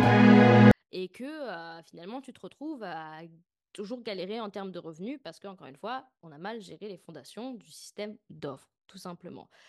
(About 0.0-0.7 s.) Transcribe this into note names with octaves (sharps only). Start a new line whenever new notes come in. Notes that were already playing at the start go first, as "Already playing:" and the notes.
Already playing: A#2 G#3 B3 G#4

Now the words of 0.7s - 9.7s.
et que euh, finalement tu te retrouves à toujours galérer en termes de revenus, parce qu'encore une fois, on a mal géré les fondations du système d'offres, tout simplement.